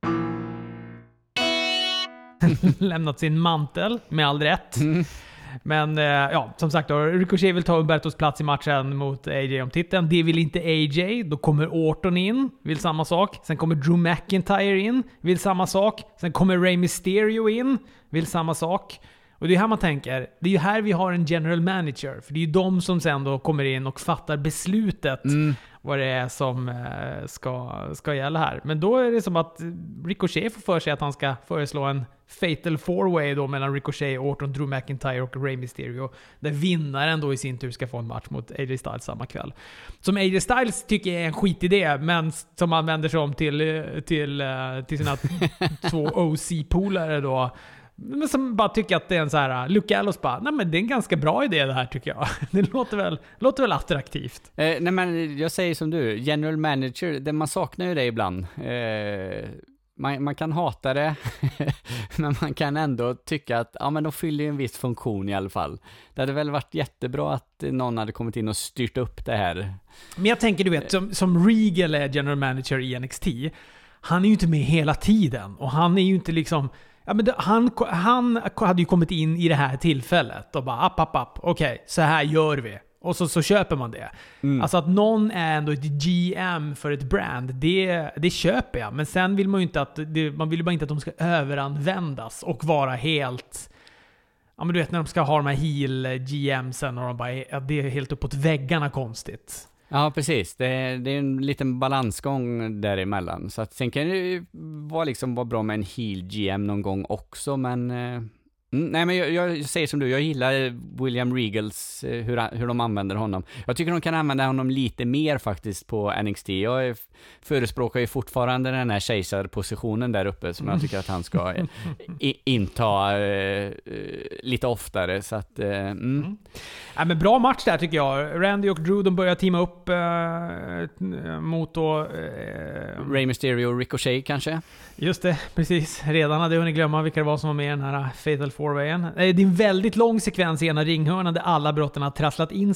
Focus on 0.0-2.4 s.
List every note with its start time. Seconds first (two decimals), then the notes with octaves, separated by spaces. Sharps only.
0.03 A#1 E3 D6
1.37 B3 E4 F#4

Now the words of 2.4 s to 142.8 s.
lämnat sin mantel, med all rätt. Mm. Men eh, ja, som sagt då, Ricochet vill ta Umbertos plats i matchen mot AJ om titeln. Det vill inte AJ. Då kommer Orton in, vill samma sak. Sen kommer Drew McIntyre in, vill samma sak. Sen kommer Rey Mysterio in, vill samma sak. Och det är här man tänker, det är ju här vi har en general manager. För det är ju de som sen då kommer in och fattar beslutet mm vad det är som eh, ska, ska gälla här. Men då är det som att Ricochet får för sig att han ska föreslå en Fatal four way då mellan Ricochet, Orton, Drew McIntyre och Rey Mysterio. Där vinnaren då i sin tur ska få en match mot AJ Styles samma kväll. Som AJ Styles tycker är en skitidé, men som han vänder sig om till, till, eh, till sina två OC-polare då. Men som bara tycker att det är en så här... Luke Gallows bara, nej men det är en ganska bra idé det här tycker jag. Det låter väl, låter väl attraktivt. Eh, nej men jag säger som du, general manager, det, man saknar ju det ibland. Eh, man, man, kan hata det, men man kan ändå tycka att ja, men de fyller en viss funktion i alla fall. Det hade väl varit jättebra att någon hade kommit in och styrt upp det här. Men jag tänker, du vet, som, som Regal är general manager i NXT. Han är ju inte med hela tiden och han är ju inte liksom Ja, men det, han, han hade ju kommit in i det här tillfället och bara app, app, app. Okej, okay, så här gör vi. Och så, så köper man det. Mm. Alltså att någon är ändå ett GM för ett brand, det, det köper jag. Men sen vill man ju inte att... Det, man vill bara inte att de ska överanvändas och vara helt... Ja men du vet när de ska ha de här heel GMsen och de bara... Ja, det är helt uppåt väggarna konstigt. Ja, precis. Det är, det är en liten balansgång däremellan. Så att sen kan det ju vara, liksom, vara bra med en heel GM någon gång också, men eh, Mm, nej, men jag, jag, säger som du, jag gillar William Regals, eh, hur, hur de använder honom. Jag tycker de kan använda honom lite mer faktiskt på NXT. Jag är, förespråkar ju fortfarande den här kejsarpositionen där uppe som jag tycker att han ska eh, i, inta uh, lite oftare, så att... Uh, mm. Mm. Ja, men bra match där tycker jag. Randy och Drew, de börjar teama upp uh, mot då... Uh, Ray Mysterio och Ricochet kanske? Just det, precis. Redan hade jag hunnit glömma vilka det var som var med i den här Fatal fourwayen. Det är en väldigt lång sekvens i ena ringhörnan där alla brotten har trasslat in